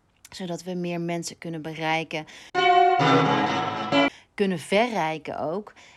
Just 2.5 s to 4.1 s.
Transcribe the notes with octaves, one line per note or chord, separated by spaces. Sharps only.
F4 F#4
B2 D#3 A3
G2
G#2
A3 C#4 E4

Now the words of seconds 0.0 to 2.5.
zodat we meer mensen kunnen bereiken,